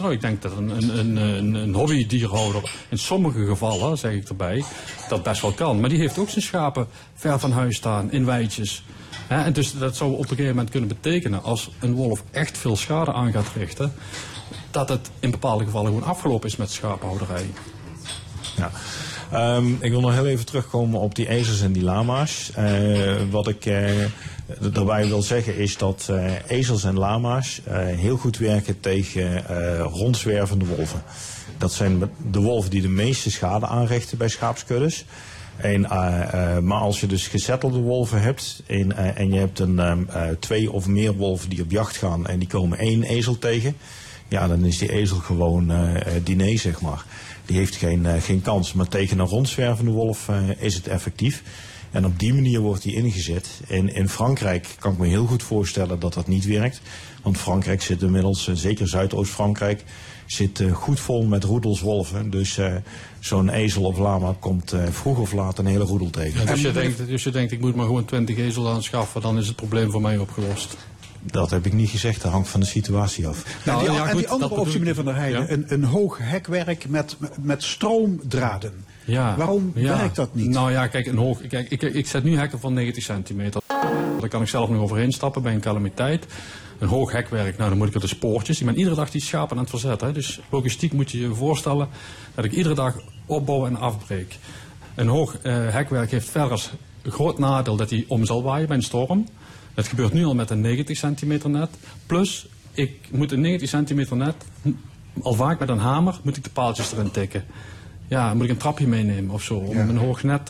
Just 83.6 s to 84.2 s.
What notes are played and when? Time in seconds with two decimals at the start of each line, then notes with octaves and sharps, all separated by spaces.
83.70 C#4
83.82 D3 F3 A3 A#3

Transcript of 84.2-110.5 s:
Daar kan ik zelf nog overheen stappen bij een calamiteit. Een hoog hekwerk, nou dan moet ik op de spoortjes. Ik ben iedere dag die schapen aan het verzetten. Dus logistiek moet je je voorstellen dat ik iedere dag opbouw en afbreek. Een hoog eh, hekwerk heeft verder als groot nadeel dat hij om zal waaien bij een storm. Dat gebeurt nu al met een 90 centimeter net. Plus, ik moet een 90 centimeter net, al vaak met een hamer, moet ik de paaltjes erin tikken. Ja, moet ik een trapje meenemen of zo. Om een hoog net.